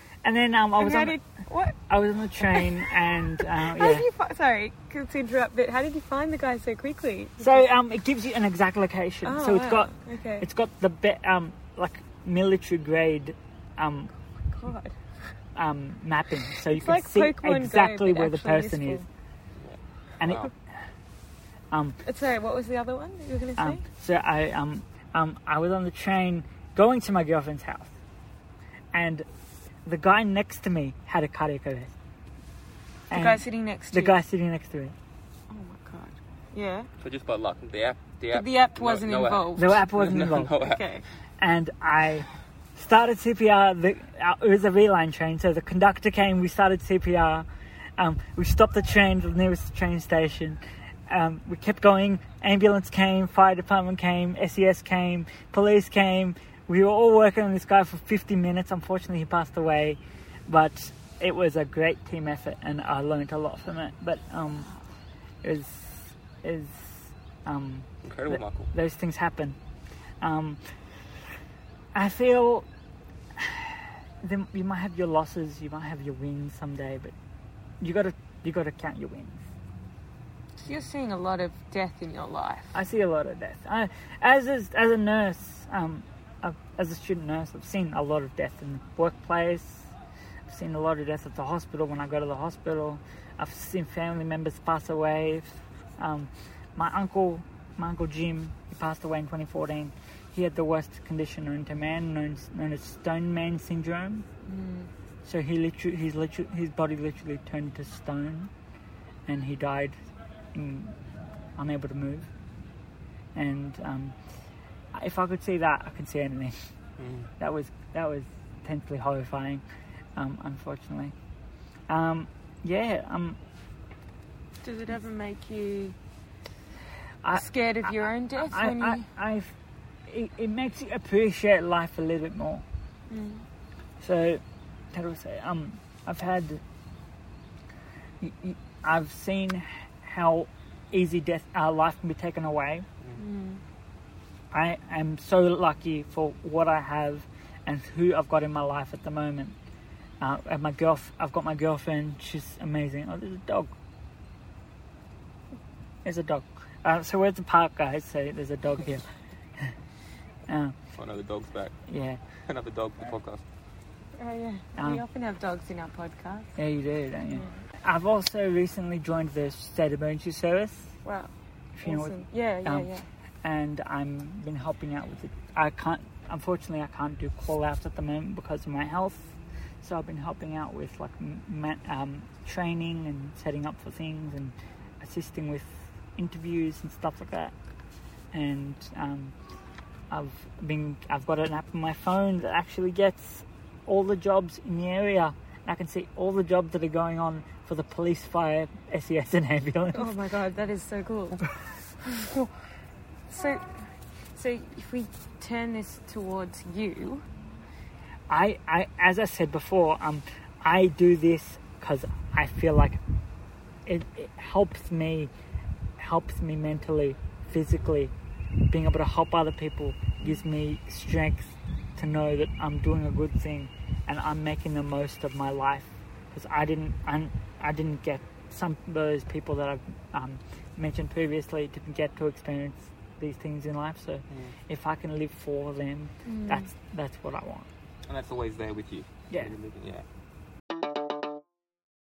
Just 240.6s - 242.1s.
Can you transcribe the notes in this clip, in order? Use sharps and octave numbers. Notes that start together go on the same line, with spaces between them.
E3
D3
D3
D3
D3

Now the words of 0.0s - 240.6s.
And then um, I was on, did what? I was on the train and uh, How yeah. did you fi- sorry to interrupt, but how did you find the guy so quickly? So um, it gives you an exact location. Oh, so it's wow. got, okay. it's got the be- um, like military grade um, God. um, mapping, so you It's can like see Pokemon Go, exactly but where the person useful. is. And Wow. it, um, Uh, Sorry, what was the other one you were going to say? um, so I um, um, I was on the train going to my girlfriend's house, and the guy next to me had a cardiac arrest. the And guy sitting next to the you. guy sitting next to me. Oh my god. Yeah. So just by luck, the app, the app, the app wasn't no app. involved. The app wasn't No, involved, no app. Okay. and I started CPR. The, uh, it was a V/Line train, so the conductor came. We started CPR. Um, we stopped the train the nearest train station. Um, we kept going. Ambulance came, fire department came, SES came, police came. We were all working on this guy for 50 minutes. Unfortunately, he passed away, but it was a great team effort, and I learned a lot from it. But um, it was, it was um, Incredible, th- Michael. those things happen. Um, I feel then you might have your losses, you might have your wins someday, but you gotta you gotta count your wins. You're seeing a lot of death in your life. I see a lot of death. I, as a, as a nurse, um, I've, as a student nurse, I've seen a lot of death in the workplace. I've seen a lot of death at the hospital when I go to the hospital. I've seen family members pass away. Um, my uncle, my uncle Jim, he passed away in 2014. He had the worst condition known to man, known, known as stone man syndrome. So he literally, his literally, his body literally turned to stone, and he died, in, unable to move. And um, if I could see that, I could see anything. Mm. That was that was intensely horrifying, um, unfortunately. Um, yeah, um, Does it ever make you I, scared of your own death I, when you? I, I've, it, it makes you appreciate life a little bit more. Mm. So, how do I say? Um, I've had, I've seen how easy death, uh, life can be taken away. I am so lucky for what I have and who I've got in my life at the moment. Uh, and my girl, I've got my girlfriend. She's amazing. Oh, there's a dog. There's a dog. Uh, so we're at the park, guys. So there's a dog here. uh, Oh no, the dog's back. yeah, Another dog for the podcast. Oh yeah, Um, we often have dogs in our podcast. yeah, you do, don't you? I've also recently joined the state emergency service. Wow, If you know what awesome. yeah, yeah, um, yeah. And I'm been helping out with it. I can't, unfortunately, I can't do call outs at the moment because of my health. So I've been helping out with like um, training and setting up for things and assisting with interviews and stuff like that. And um, I've been, I've got an app on my phone that actually gets all the jobs in the area. I can see all the jobs that are going on for the police, fire, SES, and ambulance. Oh my god, that is so cool. so, so if we turn this towards you, I, I, as I said before, um, I do this because I feel like it, it helps me, helps me mentally, physically. Being able to help other people gives me strength to know that I'm doing a good thing and I'm making the most of my life. Because I didn't, I, I didn't get some of those people that I've um, mentioned previously didn't get to experience these things in life. So if I can live for them, that's that's what I want. And that's always there with you. Yeah. You're living, yeah.